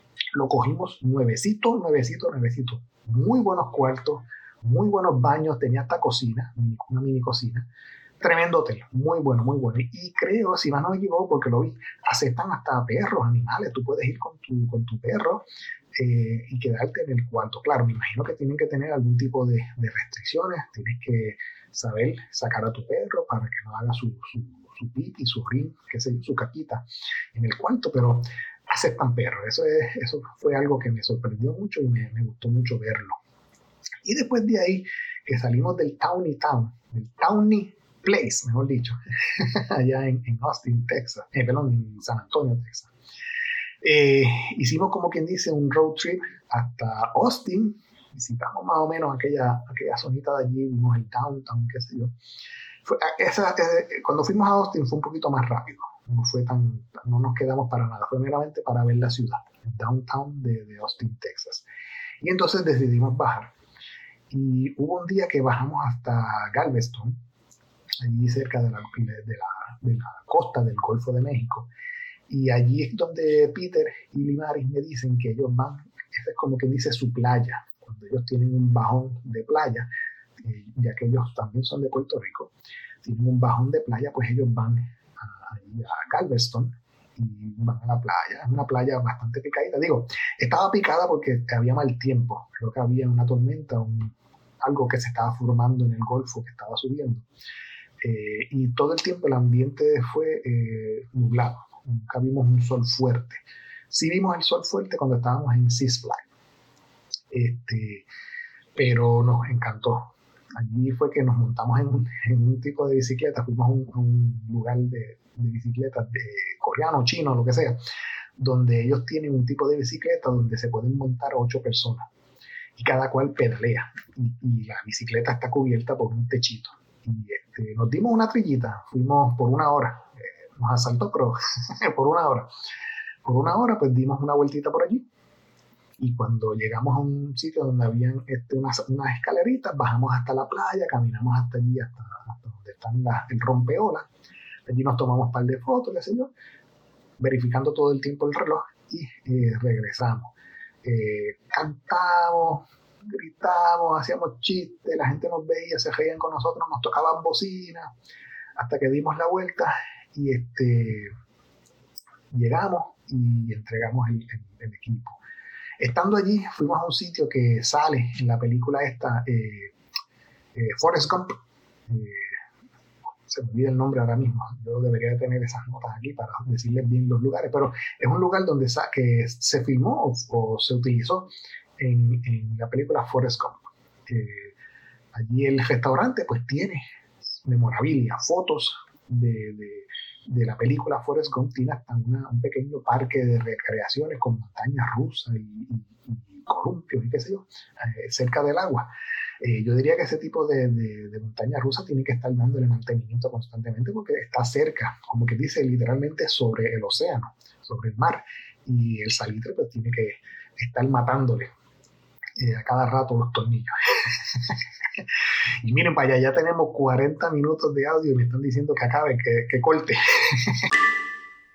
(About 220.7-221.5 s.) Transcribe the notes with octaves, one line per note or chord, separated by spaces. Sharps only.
D6 A6 B6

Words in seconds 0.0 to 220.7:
lo cogimos nuevecito, nuevecito, nuevecito. Muy buenos cuartos, muy buenos baños, tenía hasta cocina, una mini cocina. Tremendo hotel, muy bueno, muy bueno. Y creo, si más no me equivoco, porque lo vi, aceptan hasta perros, animales. Tú puedes ir con tu, con tu perro eh, y quedarte en el cuarto. Claro, me imagino que tienen que tener algún tipo de, de restricciones. Tienes que saber sacar a tu perro para que no haga su, su, su pipi, su rin, qué sé su capita en el cuarto. Pero aceptan perros. Eso, es, eso fue algo que me sorprendió mucho y me, me, gustó mucho verlo. Y después de ahí, que salimos del Towny Town, del Towny Place, mejor dicho, allá en, Austin, Texas, eh, perdón, en San Antonio, Texas. Eh, hicimos como quien dice un road trip hasta Austin, visitamos más o menos aquella, aquella zonita de allí, vimos el downtown, qué sé yo. Eh, cuando fuimos a Austin fue un poquito más rápido no fue tan, no nos quedamos para nada, fue meramente para ver la ciudad, el downtown de Austin, Texas. Y entonces decidimos bajar. Y hubo un día que bajamos hasta Galveston, allí cerca de la, de la, de la costa del Golfo de México. Y allí es donde Peter y Limaris me dicen que ellos van, esa es como que dice su playa, cuando ellos tienen un bajón de playa, eh, ya que ellos también son de Puerto Rico, tienen un bajón de playa, pues ellos van a Galveston y van a la playa. Es una playa bastante picadita. Digo, estaba picada porque había mal tiempo. Creo que había una tormenta, un, algo que se estaba formando en el Golfo que estaba subiendo. Eh, y todo el tiempo el ambiente fue eh, nublado. Nunca vimos un sol fuerte. Sí vimos el sol fuerte cuando estábamos en Six. Este, pero nos encantó. Allí fue que nos montamos en un, tipo de bicicleta, fuimos a un, lugar de, de bicicletas de coreano, chino, lo que sea, donde ellos tienen un tipo de bicicleta donde se pueden montar ocho personas. y cada cual pedalea y, la bicicleta está cubierta por un techito. Y este, nos dimos una trillita, fuimos por una hora, eh, nos asaltó, pero por una hora. Por una hora, pues dimos una vueltita por allí. Y cuando llegamos a un sitio donde habían este, unas, unas, escaleritas, bajamos hasta la playa, caminamos hasta allí, hasta, donde están las, el rompeolas. Allí nos tomamos un par de fotos, qué sé yo, verificando todo el tiempo el reloj y eh, regresamos. Eh, cantamos, gritamos, hacíamos chistes, la gente nos veía, se reían con nosotros, nos tocaban bocinas, hasta que dimos la vuelta y este, llegamos y entregamos el, equipo. Estando allí, fuimos a un sitio que sale en la película esta, eh, eh. Eh, se me olvida el nombre ahora mismo. Yo debería tener esas notas aquí para decirles bien los lugares, pero es un lugar donde que se filmó o, se utilizó en, la película Forrest Gump. allí el restaurante pues tiene memorabilia, fotos de, la película Forrest Gump, tiene hasta un pequeño parque de recreaciones con montañas rusas y, columpios y qué sé yo, eh, cerca del agua. Eh, yo diría que ese tipo de, de, montaña rusa tiene que estar dándole mantenimiento constantemente porque está cerca, como que dice literalmente sobre el océano, sobre el mar. Y el salitre pues tiene que estar matándole a cada rato los tornillos. y miren para allá, ya tenemos 40 minutos de audio y me están diciendo que acabe, que, que corte.